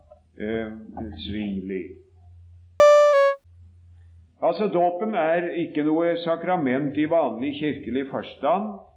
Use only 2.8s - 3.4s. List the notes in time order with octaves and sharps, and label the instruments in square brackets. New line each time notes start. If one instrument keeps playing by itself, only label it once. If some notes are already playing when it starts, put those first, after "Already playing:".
Already playing: [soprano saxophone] D5
C#5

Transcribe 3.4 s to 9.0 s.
Altså, dåpen er ikke noe sakrament i vanlig kirkelig forstand.